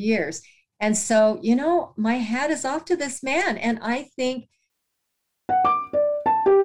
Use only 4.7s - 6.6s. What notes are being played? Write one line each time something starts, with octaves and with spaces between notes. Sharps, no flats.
F#5
D6
D5
A5
G4